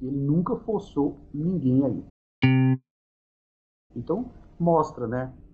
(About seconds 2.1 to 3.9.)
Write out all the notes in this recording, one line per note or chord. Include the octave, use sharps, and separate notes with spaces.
C3